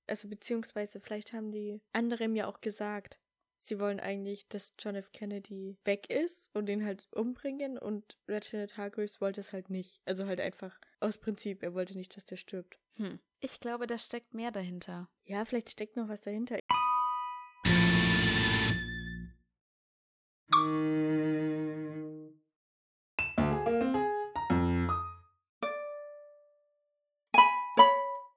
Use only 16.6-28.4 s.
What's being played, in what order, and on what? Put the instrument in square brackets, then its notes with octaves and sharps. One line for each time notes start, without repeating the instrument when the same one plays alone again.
[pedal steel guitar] B5 D#6
[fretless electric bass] A#1 F3 [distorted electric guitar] F#2 A2 [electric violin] A6
[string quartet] D#3 [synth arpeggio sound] C#6 D6
[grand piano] E7
D2
G#4
A#3
C4
G#4
A#5
F2
D#6
[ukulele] D5
G#5 B5
C#5 B5